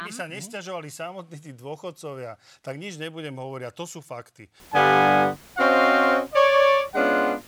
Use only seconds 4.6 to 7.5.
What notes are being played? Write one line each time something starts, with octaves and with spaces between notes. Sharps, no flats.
G2 D3 G3 B3 F5 G#5
C4 C#4 F#4 C5 D#5 F5
C#5 D5
G#3 B3 C#4 D4 F4 F#5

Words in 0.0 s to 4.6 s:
Keby sa nesťažovali samotní tí dôchodcovia, tak nič nebudem hovoriť. A to sú fakty.